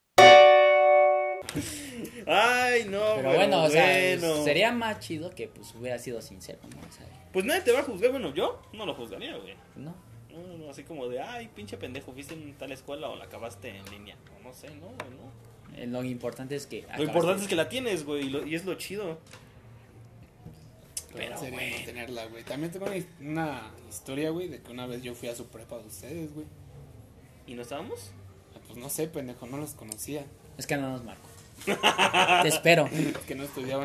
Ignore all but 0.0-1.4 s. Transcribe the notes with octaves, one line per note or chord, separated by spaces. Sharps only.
F#4 D5